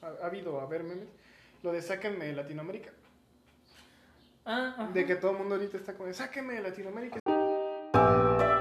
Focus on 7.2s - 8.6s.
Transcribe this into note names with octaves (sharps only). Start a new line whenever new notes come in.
D#4 G4
A#1 B3 G4 G#5 D6 E6
D5 E5